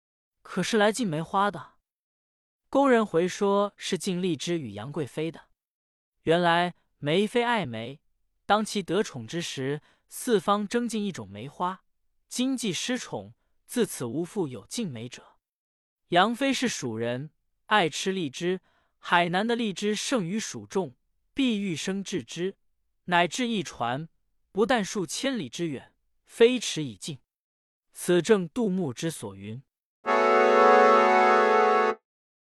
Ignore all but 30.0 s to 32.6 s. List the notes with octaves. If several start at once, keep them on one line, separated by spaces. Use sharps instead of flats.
A3 B3 F#4 G#4 A4 C#5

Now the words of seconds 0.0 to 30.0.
：“可是来进梅花的？”宫人回说：“是敬荔枝与杨贵妃的。原来梅妃爱梅，当其得宠之时，四方争进一种梅花。今既失宠，自此无复有进梅者。杨妃是蜀人，爱吃荔枝。海南的荔枝盛于蜀种，必欲生制之，乃至一传，不但数千里之远，飞驰已尽。此正杜牧之所云